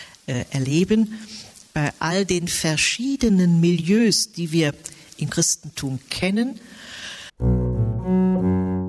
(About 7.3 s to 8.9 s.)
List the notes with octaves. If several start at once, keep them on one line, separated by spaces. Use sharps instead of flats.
B1
A2
F#3
F#2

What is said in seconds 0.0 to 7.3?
äh, erleben. Bei all den verschiedenen Milieus, die wir im Christentum kennen.